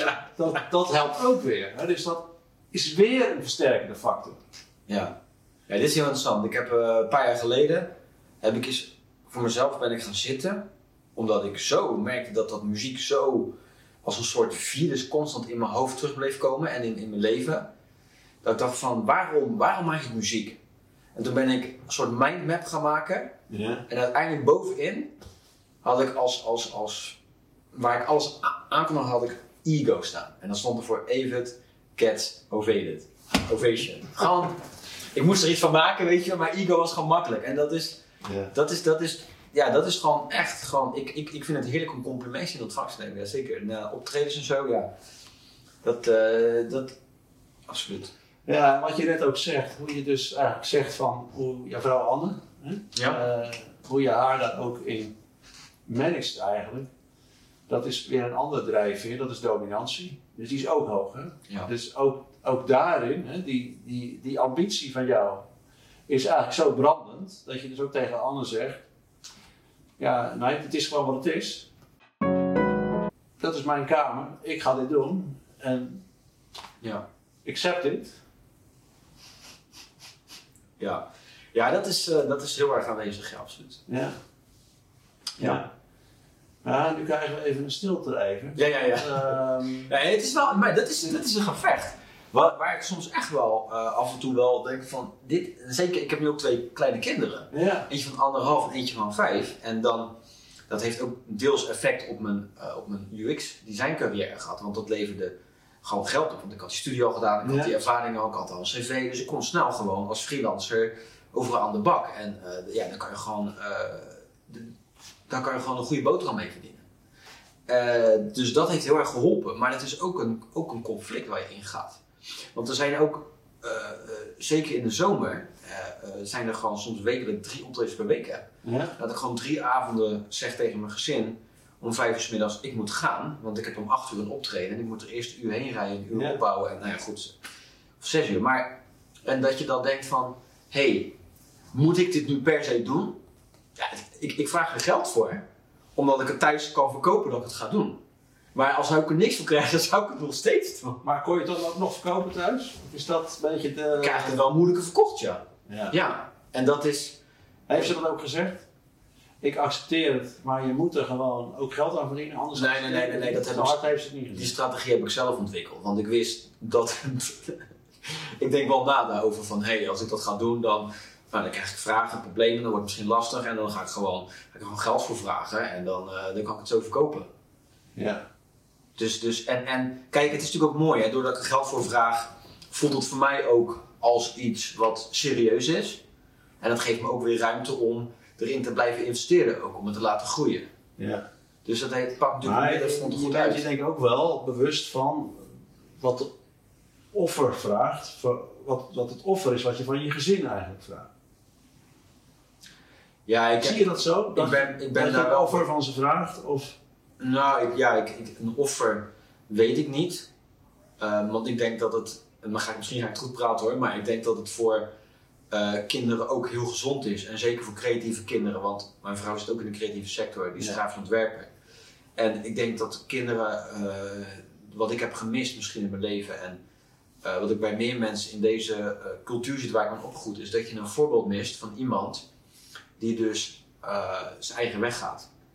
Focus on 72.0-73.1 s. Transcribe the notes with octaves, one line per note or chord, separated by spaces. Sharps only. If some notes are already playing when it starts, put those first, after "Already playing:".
F#2 C#3 F#3 C#5 C#6
G#1 G#2 F#3 B4 B5
F3 G#3